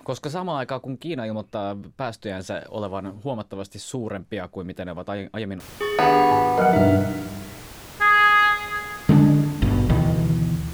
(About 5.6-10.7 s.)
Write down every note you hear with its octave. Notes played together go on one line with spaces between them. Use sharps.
G#4 C#6 A6
D#3 B3 D4 G4
G#2
F3 F#3 A#4 D#5 F#5
G2 B2 D#4 E5 F6
G#4
D3 G#3 C#4 D4
G#1 G2 B2
D2 B2 D#3 E3